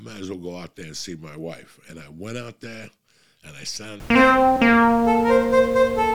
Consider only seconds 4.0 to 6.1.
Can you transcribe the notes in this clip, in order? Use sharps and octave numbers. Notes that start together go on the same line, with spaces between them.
A#3
C4 C5
A#3
A4
A#4
C5
C5
C5
A4